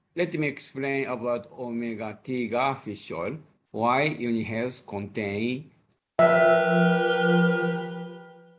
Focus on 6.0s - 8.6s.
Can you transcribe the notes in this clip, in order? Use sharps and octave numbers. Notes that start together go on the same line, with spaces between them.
F3 G4 A#4 B4 E5